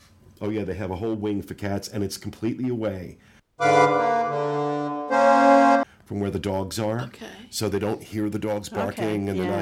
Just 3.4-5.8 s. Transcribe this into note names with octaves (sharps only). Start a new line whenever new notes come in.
G#2 D3 B4 F5 D6
A#3
D3
A#3 C#4 C5